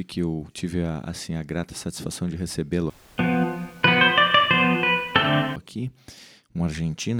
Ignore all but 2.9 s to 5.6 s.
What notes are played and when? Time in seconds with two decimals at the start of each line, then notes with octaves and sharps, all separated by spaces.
3.19 F3 B3
3.84 F3 B3 B4
4.01 C5
4.18 D5
4.34 D5
4.51 F3 B3 C5
4.83 B4
5.16 D3 A3 C4 A4